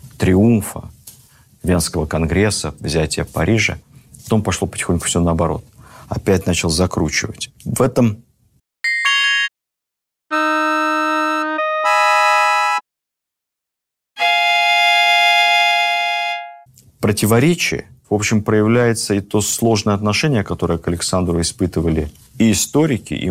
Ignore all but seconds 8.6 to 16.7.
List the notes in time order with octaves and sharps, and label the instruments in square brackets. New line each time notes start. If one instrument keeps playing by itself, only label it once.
[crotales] A#6 C7
C#6 G#6 C#7 F7 G7
G#6
[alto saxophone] D#4 [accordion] E6
[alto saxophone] D#5
[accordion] G#5 B5 E6
[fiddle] F5 G#5